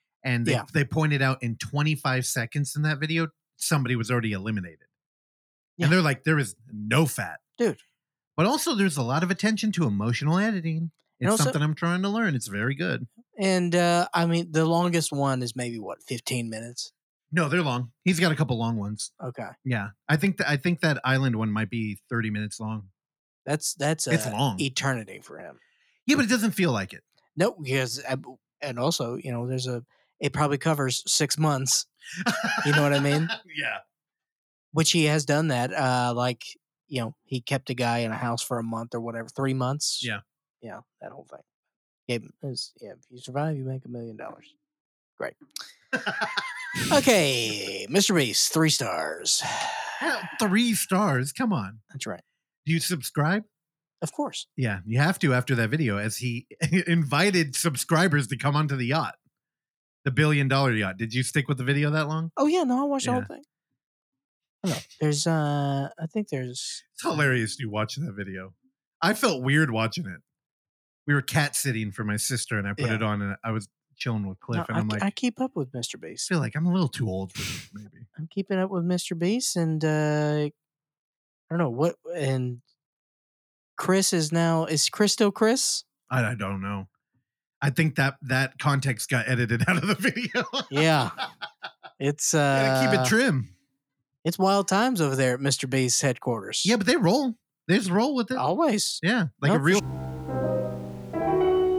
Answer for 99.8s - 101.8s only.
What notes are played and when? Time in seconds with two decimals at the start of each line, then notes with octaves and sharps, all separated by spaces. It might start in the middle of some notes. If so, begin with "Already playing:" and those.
Already playing: C2 C3 D#3
100.28 B2 G3 B3 C4 C5
100.43 D#4 D#5
101.13 D#2 D#3 A3 E4 E5
101.22 G5
101.27 F#4 F#5
101.41 F#4 F#5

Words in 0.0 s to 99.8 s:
and they, Yeah. they pointed out in 25 seconds in that video somebody was already eliminated, Yeah. and they're like there is no fat, Dude. But also, there's a lot of attention to emotional editing. It's also- something I'm trying to learn. It's very good. And uh, I mean, the longest one is maybe what fifteen minutes. No, they're long. He's got a couple long ones. Okay, Yeah, I think that I think that island one might be 30 minutes long. that's that's It's uh, long. eternity for him. Yeah, but it doesn't feel like it. No, because and also you know there's a it probably covers six months, You know what I mean? yeah. which he has done that. Uh, like you know he kept a guy in a house for a month or whatever, three months. Yeah. yeah, that whole thing. Gave him his, yeah, if you survive, you make a million dollars. Great. Okay, Mr. Beast, three stars. Three stars. Come on. That's right. Do you subscribe? Of course. Yeah, you have to after that video, as he invited subscribers to come onto the yacht, the billion dollar yacht. Did you stick with the video that long? Oh yeah, no, I watched the whole thing. I know. There's uh I think there's It's hilarious you watching that video. I felt weird watching it. We were cat sitting for my sister, and I put Yeah. it on, and I was chilling with Cliff, no, and I, I'm like, I I keep up with Mr. Beast. feel like I'm a little too old for this, maybe. I'm keeping up with Mr. Beast and uh I don't know what and Chris is now is Chris still Chris? I, I don't know. I think that that context got edited out of the video. Yeah. It's uh Gotta keep it trim. it's wild times over there at Mr. Beast's headquarters. Yeah, but they roll. They just roll with it. Always. Yeah, like No, a real